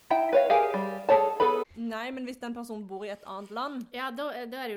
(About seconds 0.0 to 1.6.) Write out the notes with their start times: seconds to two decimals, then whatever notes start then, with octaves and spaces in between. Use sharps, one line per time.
0.10 D#4 E4 E5 G5
0.33 B4 C#5 F5
0.50 G4 G#4 A#4 F5 G#5
0.74 G3
1.09 G#4 A4 C#5 A5
1.40 B3 G#4 A4 B4 B5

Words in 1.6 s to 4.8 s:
Nei, men hvis den personen bor i et annet land Ja, da, da er det